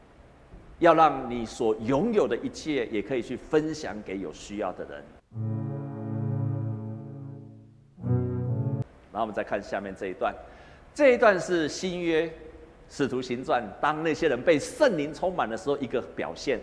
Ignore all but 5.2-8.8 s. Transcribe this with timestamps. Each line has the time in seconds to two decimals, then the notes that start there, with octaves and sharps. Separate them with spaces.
5.34 A2 C#3
8.02 F#2 B2
8.46 A2 C#3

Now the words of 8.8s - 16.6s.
然后我们再看下面这一段，这一段是新约使徒行传，当那些人被圣灵充满的时候，一个表现。